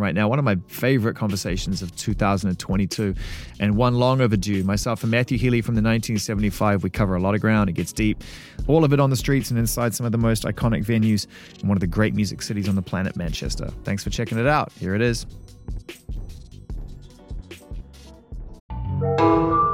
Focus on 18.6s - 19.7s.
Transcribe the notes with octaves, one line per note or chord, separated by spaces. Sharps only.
A#1 A5
F#2 C#3
A#4 E5 G5
G#2 E3 F#4 G#4
A1 D#3
E1 C5 D6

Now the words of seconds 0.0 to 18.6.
right now. One of my favorite conversations of 2022, and one long overdue. Myself and Matthew Healy from the 1975, we cover a lot of ground. It gets deep, all of it on the streets and inside some of the most iconic venues in one of the great music cities on the planet, Manchester. Thanks for checking it out. Here it is.